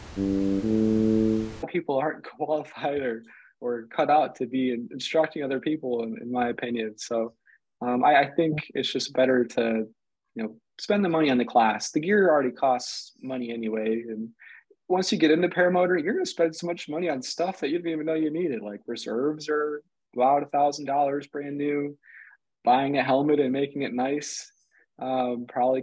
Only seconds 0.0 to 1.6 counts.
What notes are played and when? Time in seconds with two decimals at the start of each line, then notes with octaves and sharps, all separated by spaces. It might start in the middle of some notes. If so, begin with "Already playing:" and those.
0.17 G2
0.63 A2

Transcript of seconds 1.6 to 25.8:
of people aren't qualified or or cut out to be instructing other people, in, in my opinion. So um, I, I think it's just better to you know spend the money on the class. The gear already costs money anyway, and once you get into paramotor, you're going to spend so much money on stuff that you didn't even know you needed. Like reserves are about a thousand dollars brand new. Buying a helmet and making it nice um, probably